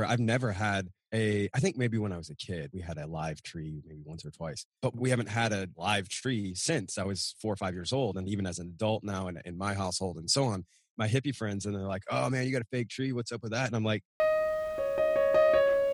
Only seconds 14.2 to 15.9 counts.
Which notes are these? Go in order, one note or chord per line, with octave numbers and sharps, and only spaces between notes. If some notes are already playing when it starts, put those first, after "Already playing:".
Already playing: D#5
C#5
D#5
C#5
D#5
C#5